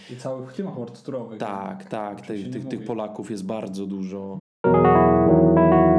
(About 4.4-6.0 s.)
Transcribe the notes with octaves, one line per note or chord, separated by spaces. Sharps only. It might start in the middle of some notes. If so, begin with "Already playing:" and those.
E2 B2 F#3 A#4
G#4
F#4
E4
E2 D#3 F#3
E4
F#4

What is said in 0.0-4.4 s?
I całych firmach world Tak, tak. Tych, tych, tych Polaków jest bardzo dużo.